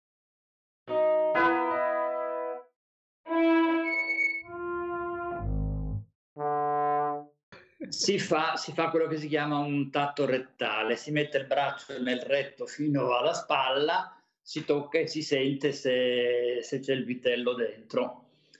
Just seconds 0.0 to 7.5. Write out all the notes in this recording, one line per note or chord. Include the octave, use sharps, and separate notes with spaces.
F#3 D#4 D#5
B3 E4 F4 A#4 B4
D#5
E4
C#7
F4
G#1
D3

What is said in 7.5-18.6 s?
si, fa, si fa quello che si chiama un tatto rettale, si mette il braccio nel retto fino alla spalla, si tocca e si sente se, se c'è il vitello dentro.